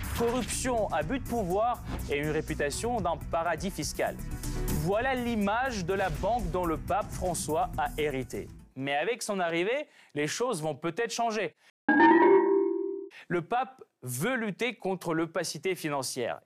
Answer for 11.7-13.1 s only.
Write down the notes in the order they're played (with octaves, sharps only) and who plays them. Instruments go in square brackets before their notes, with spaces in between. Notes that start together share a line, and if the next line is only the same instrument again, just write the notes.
[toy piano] D4
E4
F4
G4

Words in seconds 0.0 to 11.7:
corruption à but de pouvoir et une réputation d'un paradis fiscal. Voilà l'image de la banque dont le pape François a hérité. Mais avec son arrivée, les choses vont peut-être changer.